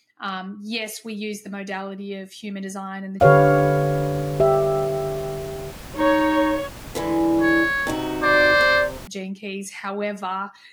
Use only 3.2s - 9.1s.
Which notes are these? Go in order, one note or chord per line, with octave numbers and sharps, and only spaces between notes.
D3 G4 B4 C#5 F5
G4 E5
D#4 C#5
D3 E3 G#3
C#5
C3 D#4 F#4
C5 D5
C3